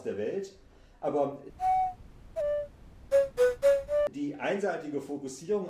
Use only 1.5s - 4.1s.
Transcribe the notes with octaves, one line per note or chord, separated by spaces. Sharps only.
F#5
E5
D5
C#5
B4
C#5
D5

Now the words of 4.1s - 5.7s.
die einseitige Fokussierung